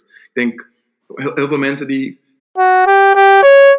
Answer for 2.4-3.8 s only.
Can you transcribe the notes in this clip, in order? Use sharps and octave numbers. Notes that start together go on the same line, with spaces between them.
F#4
G4
G4
C#5